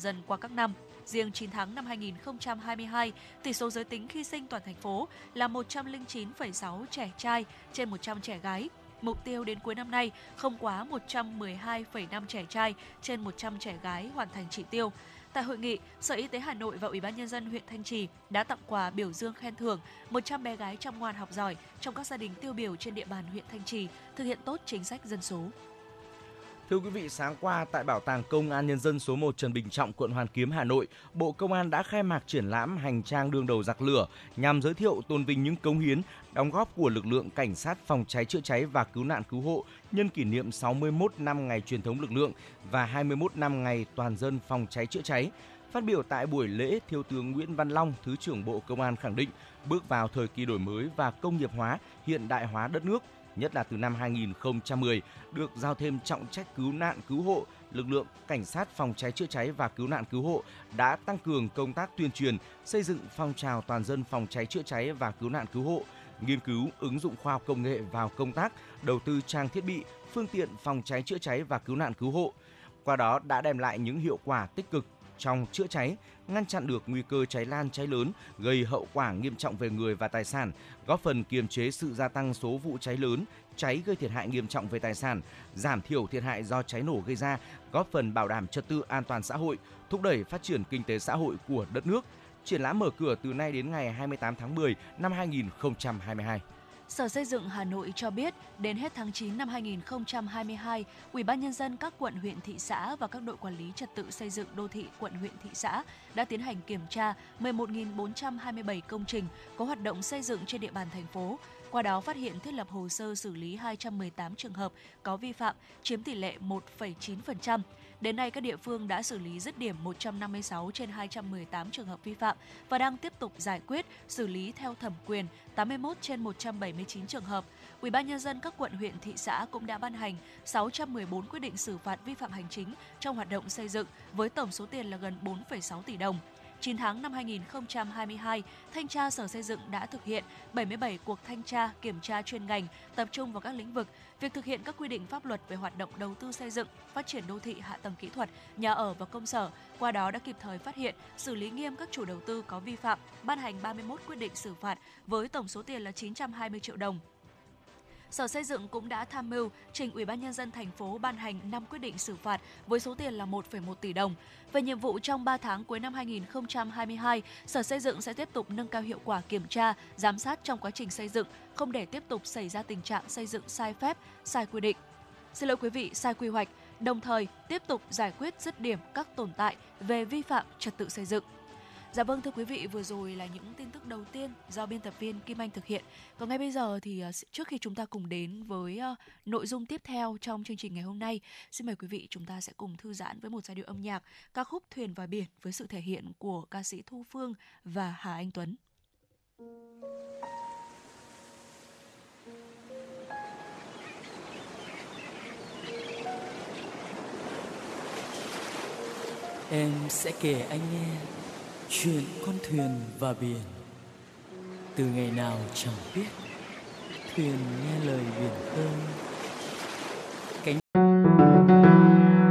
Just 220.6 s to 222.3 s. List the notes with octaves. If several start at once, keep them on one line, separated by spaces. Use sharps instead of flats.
F#3
E3
D3
F#3
F#3
E3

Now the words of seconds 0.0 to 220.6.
dần qua các năm. Riêng 9 tháng năm 2022, tỷ số giới tính khi sinh toàn thành phố là 109,6 trẻ trai trên 100 trẻ gái. Mục tiêu đến cuối năm nay không quá 112,5 trẻ trai trên 100 trẻ gái hoàn thành chỉ tiêu. Tại hội nghị, Sở Y tế Hà Nội và Ủy ban nhân dân huyện Thanh Trì đã tặng quà biểu dương khen thưởng 100 bé gái chăm ngoan học giỏi trong các gia đình tiêu biểu trên địa bàn huyện Thanh Trì thực hiện tốt chính sách dân số. Thưa quý vị, sáng qua tại Bảo tàng Công an Nhân dân số 1 Trần Bình Trọng, quận Hoàn Kiếm, Hà Nội, Bộ Công an đã khai mạc triển lãm Hành trang đương đầu giặc lửa nhằm giới thiệu tôn vinh những cống hiến, đóng góp của lực lượng cảnh sát phòng cháy chữa cháy và cứu nạn cứu hộ nhân kỷ niệm 61 năm ngày truyền thống lực lượng và 21 năm ngày toàn dân phòng cháy chữa cháy. Phát biểu tại buổi lễ, Thiếu tướng Nguyễn Văn Long, Thứ trưởng Bộ Công an khẳng định, bước vào thời kỳ đổi mới và công nghiệp hóa, hiện đại hóa đất nước– nhất là từ năm 2010 được giao thêm trọng trách cứu nạn cứu hộ, lực lượng cảnh sát phòng cháy chữa cháy và cứu nạn cứu hộ đã tăng cường công tác tuyên truyền, xây dựng phong trào toàn dân phòng cháy chữa cháy và cứu nạn cứu hộ, nghiên cứu ứng dụng khoa học công nghệ vào công tác, đầu tư trang thiết bị, phương tiện phòng cháy chữa cháy và cứu nạn cứu hộ. Qua đó đã đem lại những hiệu quả tích cực trong chữa cháy, ngăn chặn được nguy cơ cháy lan cháy lớn gây hậu quả nghiêm trọng về người và tài sản, góp phần kiềm chế sự gia tăng số vụ cháy lớn, cháy gây thiệt hại nghiêm trọng về tài sản, giảm thiểu thiệt hại do cháy nổ gây ra, góp phần bảo đảm trật tự an toàn xã hội, thúc đẩy phát triển kinh tế xã hội của đất nước. Triển lãm mở cửa từ nay đến ngày 28 tháng 10 năm 2022. Sở Xây dựng Hà Nội cho biết, đến hết tháng 9 năm 2022, Ủy ban nhân dân các quận huyện thị xã và các đội quản lý trật tự xây dựng đô thị quận huyện thị xã đã tiến hành kiểm tra 11.427 công trình có hoạt động xây dựng trên địa bàn thành phố. Qua đó phát hiện thiết lập hồ sơ xử lý 218 trường hợp có vi phạm, chiếm tỷ lệ 1,9%. Đến nay, các địa phương đã xử lý dứt điểm 156 trên 218 trường hợp vi phạm và đang tiếp tục giải quyết, xử lý theo thẩm quyền 81 trên 179 trường hợp. Ủy ban nhân dân các quận huyện thị xã cũng đã ban hành 614 quyết định xử phạt vi phạm hành chính trong hoạt động xây dựng với tổng số tiền là gần 4,6 tỷ đồng. 9 tháng năm 2022, Thanh tra Sở Xây dựng đã thực hiện 77 cuộc thanh tra, kiểm tra chuyên ngành, tập trung vào các lĩnh vực, việc thực hiện các quy định pháp luật về hoạt động đầu tư xây dựng, phát triển đô thị hạ tầng kỹ thuật, nhà ở và công sở, qua đó đã kịp thời phát hiện, xử lý nghiêm các chủ đầu tư có vi phạm, ban hành 31 quyết định xử phạt với tổng số tiền là 920 triệu đồng. Sở Xây dựng cũng đã tham mưu trình Ủy ban nhân dân thành phố ban hành 5 quyết định xử phạt với số tiền là 1,1 tỷ đồng. Về nhiệm vụ trong 3 tháng cuối năm 2022, Sở Xây dựng sẽ tiếp tục nâng cao hiệu quả kiểm tra, giám sát trong quá trình xây dựng, không để tiếp tục xảy ra tình trạng xây dựng sai phép, sai quy định. Xin lỗi quý vị, sai quy hoạch, đồng thời tiếp tục giải quyết dứt điểm các tồn tại về vi phạm trật tự xây dựng. Dạ vâng thưa quý vị, vừa rồi là những tin tức đầu tiên do biên tập viên Kim Anh thực hiện. Còn ngay bây giờ thì à, trước khi chúng ta cùng đến với à, nội dung tiếp theo trong chương trình ngày hôm nay, xin mời quý vị chúng ta sẽ cùng thư giãn với một giai điệu âm nhạc ca khúc Thuyền và biển với sự thể hiện của ca sĩ Thu Phương và Hà Anh Tuấn. Em sẽ kể anh nghe chuyện con thuyền và biển. Từ ngày nào chẳng biết, thuyền nghe lời biển khơi. Cánh